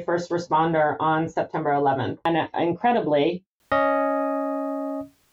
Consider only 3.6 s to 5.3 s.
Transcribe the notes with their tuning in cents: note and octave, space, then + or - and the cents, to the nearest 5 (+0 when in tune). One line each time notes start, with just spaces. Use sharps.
C#4 +0 D#5 +0 D#6 +0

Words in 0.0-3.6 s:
first responder on September 11th. And uh, incredibly,